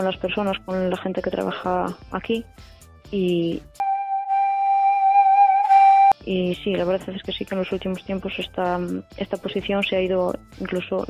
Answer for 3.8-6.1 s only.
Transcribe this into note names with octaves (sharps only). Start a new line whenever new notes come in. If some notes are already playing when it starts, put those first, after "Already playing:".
Already playing: G5
G5
G#5
G5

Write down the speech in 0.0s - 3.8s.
las personas, con la gente que trabaja aquí. Y,